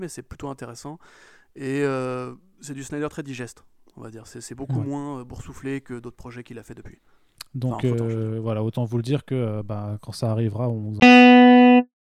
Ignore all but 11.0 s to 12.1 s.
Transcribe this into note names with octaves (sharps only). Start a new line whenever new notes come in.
B3